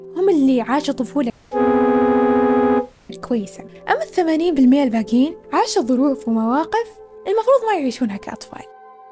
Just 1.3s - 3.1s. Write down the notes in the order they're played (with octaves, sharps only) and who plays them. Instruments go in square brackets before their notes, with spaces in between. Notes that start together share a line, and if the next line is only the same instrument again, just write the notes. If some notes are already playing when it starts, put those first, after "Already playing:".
[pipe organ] B3 C4 G#4